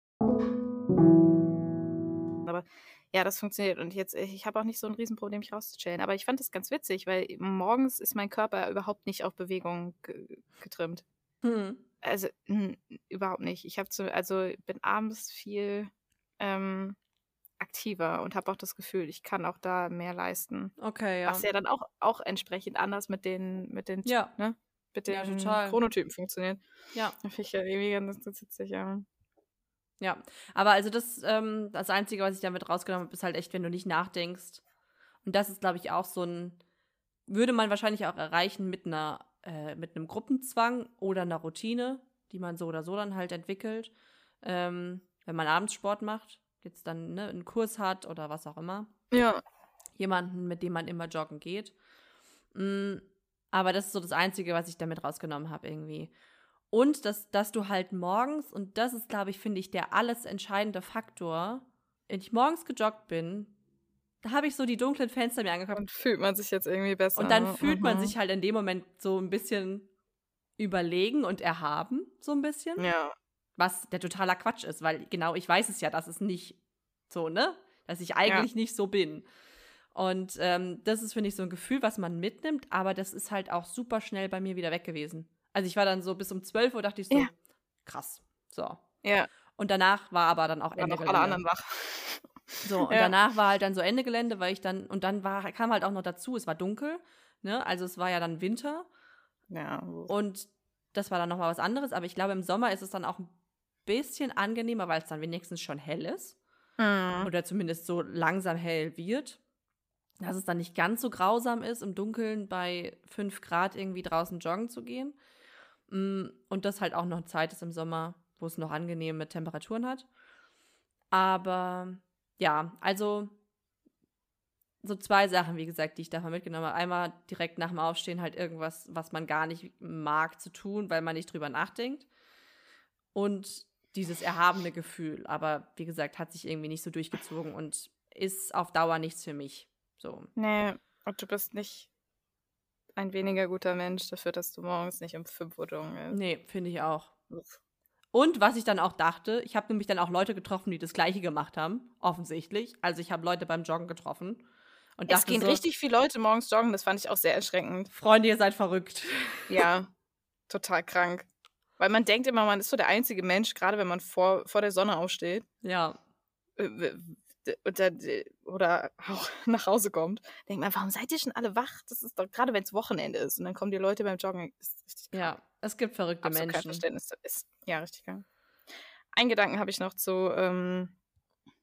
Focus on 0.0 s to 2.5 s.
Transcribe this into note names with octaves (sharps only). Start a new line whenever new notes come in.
A3
B3
F#3
E3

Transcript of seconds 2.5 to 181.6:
Aber ja, das funktioniert. Und jetzt, ich habe auch nicht so ein Riesenproblem, mich rauszustellen. Aber ich fand das ganz witzig, weil morgens ist mein Körper überhaupt nicht auf Bewegung getrimmt. Hm. Also überhaupt nicht. Ich habe also bin abends viel ähm, aktiver und habe auch das Gefühl, ich kann auch da mehr leisten. Okay, ja. Was ja dann auch, auch entsprechend anders mit den, mit den, ja. ne, mit den ja, Chronotypen funktioniert. Ja. Da finde ich ja irgendwie ganz witzig, ja. Ja, aber also das, ähm, das Einzige, was ich damit rausgenommen habe, ist halt echt, wenn du nicht nachdenkst. Und das ist, glaube ich, auch so ein, würde man wahrscheinlich auch erreichen mit einer, äh, mit einem Gruppenzwang oder einer Routine, die man so oder so dann halt entwickelt. Ähm, wenn man abends Sport macht, jetzt dann ne, einen Kurs hat oder was auch immer. Ja. Jemanden, mit dem man immer joggen geht. Mhm, aber das ist so das Einzige, was ich damit rausgenommen habe irgendwie. Und dass, dass du halt morgens, und das ist, glaube ich, finde ich, der alles entscheidende Faktor, wenn ich morgens gejoggt bin, da habe ich so die dunklen Fenster mir angeguckt. Und fühlt man sich jetzt irgendwie besser. Und dann ne? fühlt mhm. man sich halt in dem Moment so ein bisschen überlegen und erhaben, so ein bisschen. Ja. Was der totaler Quatsch ist, weil genau ich weiß es ja, dass es nicht so, ne? Dass ich eigentlich ja. nicht so bin. Und ähm, das ist, finde ich, so ein Gefühl, was man mitnimmt, aber das ist halt auch super schnell bei mir wieder weg gewesen. Also ich war dann so bis um 12 Uhr, dachte ich so, ja. krass. So. Ja. Und danach war aber dann auch Ende Gelände. alle anderen wach. So, und ja. danach war halt dann so Ende Gelände, weil ich dann, und dann war, kam halt auch noch dazu, es war dunkel, ne? Also es war ja dann Winter. Ja. Und das war dann nochmal was anderes, aber ich glaube, im Sommer ist es dann auch ein bisschen angenehmer, weil es dann wenigstens schon hell ist. Mhm. Oder zumindest so langsam hell wird. Dass es dann nicht ganz so grausam ist, im Dunkeln bei 5 Grad irgendwie draußen joggen zu gehen. Mm, und das halt auch noch Zeit ist im Sommer, wo es noch angenehme Temperaturen hat. Aber ja, also so zwei Sachen, wie gesagt, die ich davon mitgenommen habe. Einmal direkt nach dem Aufstehen halt irgendwas, was man gar nicht mag zu tun, weil man nicht drüber nachdenkt. Und dieses erhabene Gefühl. Aber wie gesagt, hat sich irgendwie nicht so durchgezogen und ist auf Dauer nichts für mich. So. Nee, und du bist nicht ein weniger guter Mensch dafür, dass du morgens nicht um 5 Uhr joggen Nee, finde ich auch. Uff. Und was ich dann auch dachte, ich habe nämlich dann auch Leute getroffen, die das Gleiche gemacht haben, offensichtlich. Also ich habe Leute beim Joggen getroffen. Und es gehen so, richtig viele Leute morgens joggen, das fand ich auch sehr erschreckend. Freunde, ihr seid verrückt. Ja, total krank. Weil man denkt immer, man ist so der einzige Mensch, gerade wenn man vor, vor der Sonne aufsteht. Ja. Äh, oder auch nach Hause kommt, denkt man, warum seid ihr schon alle wach? Das ist doch gerade, wenn es Wochenende ist und dann kommen die Leute beim Joggen. ja, es gibt verrückte Absolut Menschen. Kein Verständnis. Ist, ja, richtig. Ein Gedanken habe ich noch zu ähm,